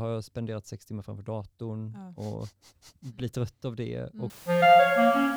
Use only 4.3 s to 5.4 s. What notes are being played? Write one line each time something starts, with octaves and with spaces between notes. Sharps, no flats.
F3
F5
C#5
A#3
C#4